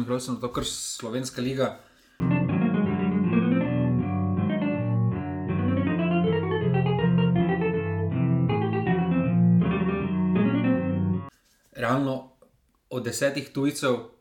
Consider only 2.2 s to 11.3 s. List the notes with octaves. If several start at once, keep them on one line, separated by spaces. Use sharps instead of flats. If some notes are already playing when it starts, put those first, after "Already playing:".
Already playing: F2 C3 D#3 F#3
D4
G#2 D#3 F#3 C#4
A#3
G#3
F#2 D3 F#3 G3
G3
G#3
A2 F3
A#3
B3
C4
E2 B2 F#3 D4
G2 D3 F#3
G#2 D#3 F#3
D#4
D4
A#2 F#3
F#2 D3 F#3
G2 D#3 F#3
B3
C4
C#4
F2 D3 F3 D#4
E4
F4
G2 E3 A4
A#4
F#4
A4
F2 C3 G#4
G4
G#4
E2 C3 F3 A#4
A#4
F2 C#3 E3 F4
G4
A4
G2 E3 A4
F2 C3 E3
A2 E3 G#4
G4
G4
F2 C#3 E3 F#4
F#4
C4
A#2 F3
E2 C#3 F#3 G#3
G3
F#3
G3
F#2 D#3 F#3
A#2 F#3 G#3
C#4
D4
C4
G2 D#3 F#3
C#3